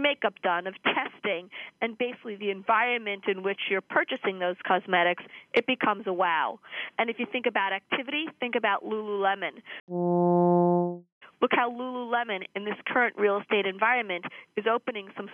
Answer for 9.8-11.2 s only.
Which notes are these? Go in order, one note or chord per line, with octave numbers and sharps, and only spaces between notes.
F3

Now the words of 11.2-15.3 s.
Look how Lululemon, in this current real estate environment, is opening some